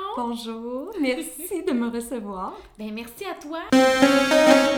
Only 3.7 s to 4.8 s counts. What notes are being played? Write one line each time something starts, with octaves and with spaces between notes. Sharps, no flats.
C4
C#4
D#4
C4
C#4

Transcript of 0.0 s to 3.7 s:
Bonjour, merci de me recevoir. Ben merci à toi.